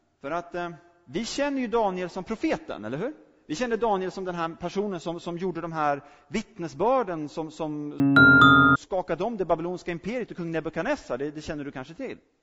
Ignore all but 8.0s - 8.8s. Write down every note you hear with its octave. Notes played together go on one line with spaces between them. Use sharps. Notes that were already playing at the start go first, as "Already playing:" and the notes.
Already playing: C#3
F1 F6
C#3 D#6